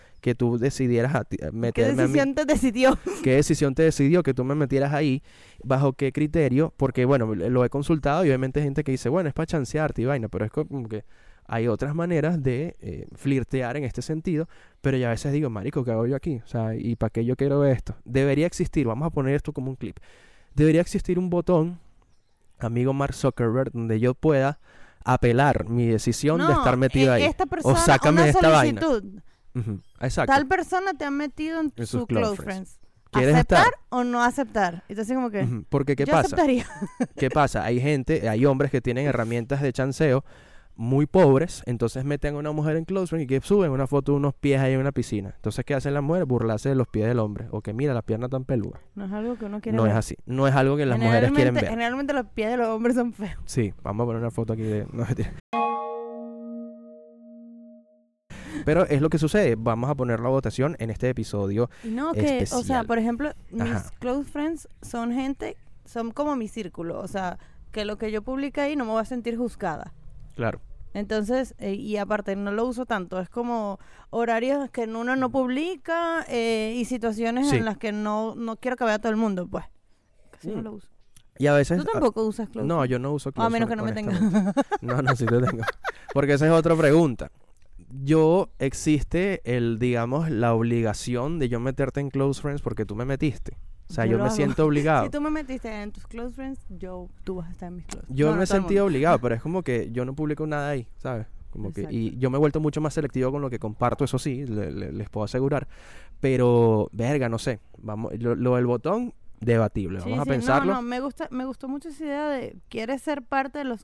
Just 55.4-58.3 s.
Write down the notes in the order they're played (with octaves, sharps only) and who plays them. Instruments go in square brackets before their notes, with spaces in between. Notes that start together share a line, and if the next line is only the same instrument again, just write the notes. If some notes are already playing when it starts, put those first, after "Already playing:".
[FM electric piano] A#3 D#5 [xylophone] F5 G#5 C#6